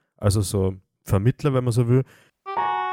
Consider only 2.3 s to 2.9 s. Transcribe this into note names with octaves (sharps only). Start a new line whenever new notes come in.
G4
F#4 G#5 A#5